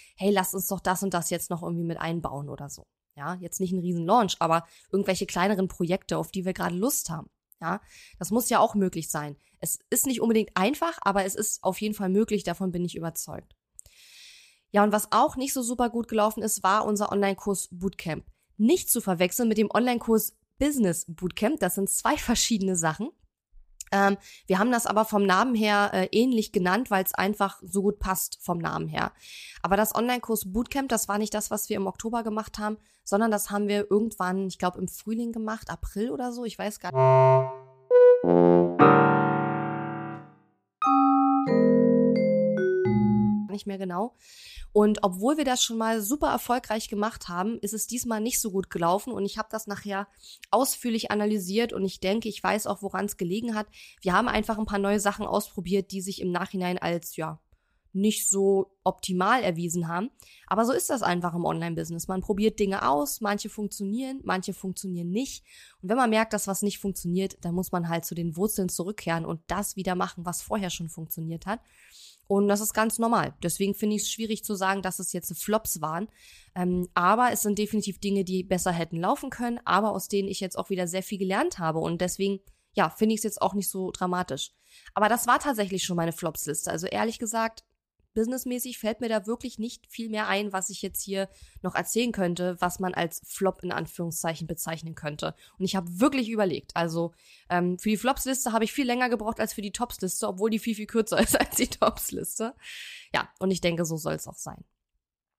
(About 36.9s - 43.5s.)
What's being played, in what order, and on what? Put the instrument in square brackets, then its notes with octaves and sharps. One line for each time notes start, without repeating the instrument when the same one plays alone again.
[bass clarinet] C3
[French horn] B4
F2
[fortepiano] A2 D3 G3 A#4 D#6 E6
[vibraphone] C#4 G5 E6 [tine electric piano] D#6
[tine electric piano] E3 G#3 [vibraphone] B3 A#4 C5
[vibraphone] C5
F#4
[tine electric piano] C2 A#2 [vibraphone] G#3